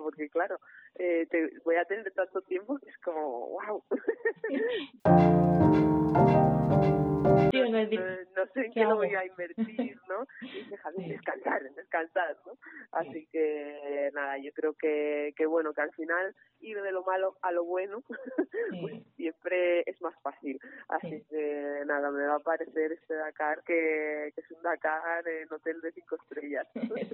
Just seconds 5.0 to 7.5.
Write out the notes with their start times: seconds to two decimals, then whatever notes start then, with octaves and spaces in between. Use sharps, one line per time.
5.05 F2 D3 F3 D#5 G5
5.60 D#2 D#3 A3 D#4
6.15 C2 C3 D#3 A#3 D#4 F5 A5
6.33 D#5 G5
6.70 D#2 D3 G3 D4 D5 F5
7.25 C2 C3 D#3 G3 D5 F5